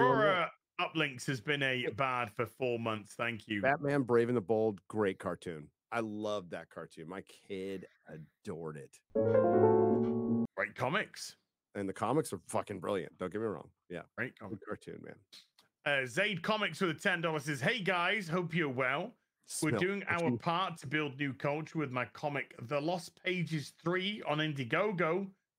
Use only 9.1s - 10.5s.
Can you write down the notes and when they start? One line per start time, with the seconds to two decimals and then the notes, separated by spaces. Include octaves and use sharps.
9.15 A2 A3 C#5
9.25 A#4
9.34 C5
9.44 F4
9.53 A2 A3 F#4
9.63 A4
9.72 F#4
9.82 F4
9.90 A#2 A3 F#4
10.28 A#2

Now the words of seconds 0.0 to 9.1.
Aurora Uplinks has been a bad for four months. Thank you. Batman Brave and the Bold, great cartoon. I love that cartoon. My kid adored it.